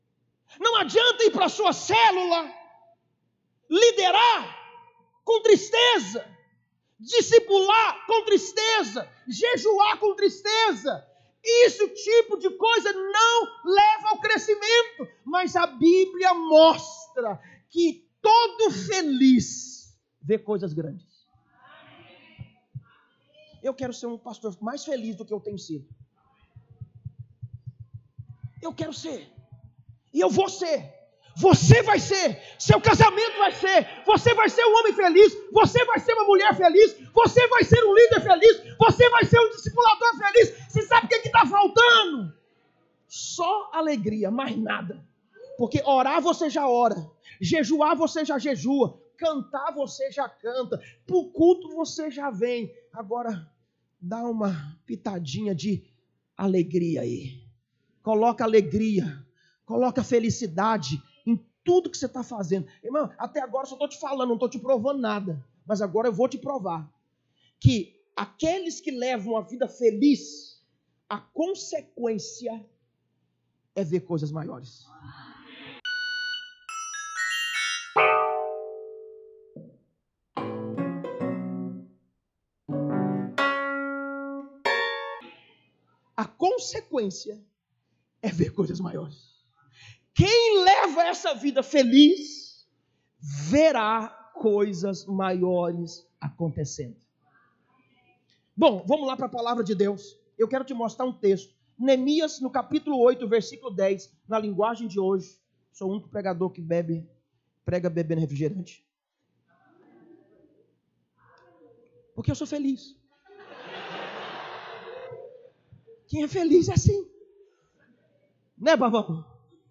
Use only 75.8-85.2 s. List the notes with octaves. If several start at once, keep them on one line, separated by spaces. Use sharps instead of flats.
F#6
E6 E7
G#6
F#6 A#6 B6
F7 G7
F6 G6 A6 C#7 E7
G4 A4 C5 D#5 F#5
A2 C3 B4 G5 C6
F3 C#4
B4 C5
B2 F#3 C4
D3 B3 C#5
B2 G3
C#4
A#4 C#5 A5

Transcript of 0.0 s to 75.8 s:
Não adianta ir para a sua célula, liderar com tristeza discipular com tristeza, jejuar com tristeza. Isso tipo de coisa não leva ao crescimento, mas a Bíblia mostra que todo feliz vê coisas grandes. Eu quero ser um pastor mais feliz do que eu tenho sido. Eu quero ser. E eu vou ser. Você vai ser, seu casamento vai ser, você vai ser um homem feliz, você vai ser uma mulher feliz, você vai ser um líder feliz, você vai ser um discipulador feliz. Você sabe o que é está faltando? Só alegria, mais nada. Porque orar você já ora, jejuar você já jejua, cantar você já canta, para o culto você já vem. Agora, dá uma pitadinha de alegria aí. Coloca alegria, coloca felicidade tudo que você está fazendo. Irmão, até agora eu só estou te falando, não estou te provando nada. Mas agora eu vou te provar que aqueles que levam a vida feliz, a consequência é ver coisas maiores.